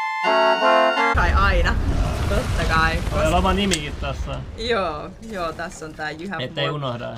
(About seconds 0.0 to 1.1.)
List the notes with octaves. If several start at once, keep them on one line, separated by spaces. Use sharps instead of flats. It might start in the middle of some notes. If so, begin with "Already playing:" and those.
Already playing: A5 C6
F#3 A3 C#4 F#5 A#5
A3 C4 F4
A#3 C#4 A5 C6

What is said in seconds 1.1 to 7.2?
kai aina. Totta kai. Meillä on oma nimikin tässä. Joo, joo, tässä on tää You have Ettei more unohda.